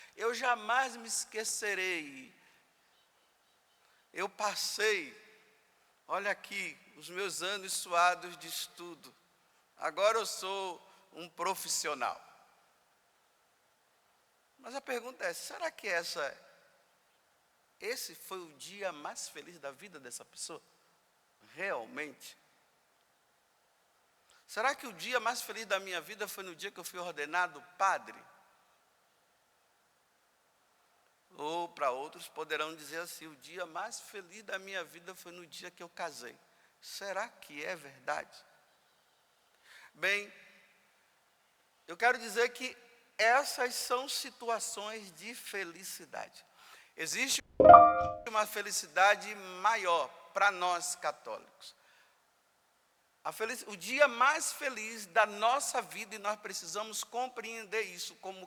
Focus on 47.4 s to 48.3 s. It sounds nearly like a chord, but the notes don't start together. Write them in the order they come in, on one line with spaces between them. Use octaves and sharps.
C5 D#5 F5 D6